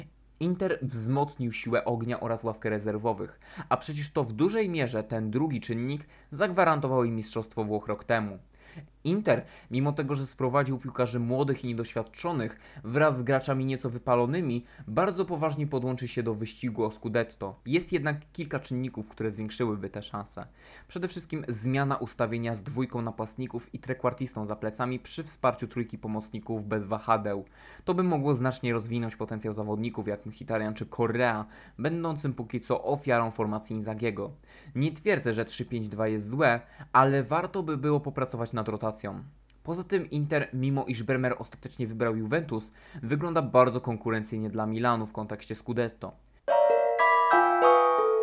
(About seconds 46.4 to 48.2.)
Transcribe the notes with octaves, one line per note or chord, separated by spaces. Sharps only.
C#5 D5 E5 F5 A#5
A#4
E5 B5 D6 G#6 B6
F4 F5 G5 G#5 E6 G6
B4 E5 G#5 C#6 D#6
A4